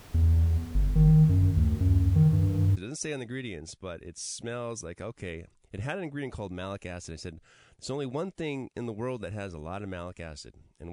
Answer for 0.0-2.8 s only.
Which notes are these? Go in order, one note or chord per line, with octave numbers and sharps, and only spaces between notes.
E2
G1
D#3
F#2
D2
F#2
D#3
G2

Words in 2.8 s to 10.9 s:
It doesn't say on the ingredients, but it smells like okay. It had an ingredient called malic acid. I said, "There's only one thing in the world that has a lot of malic acid, and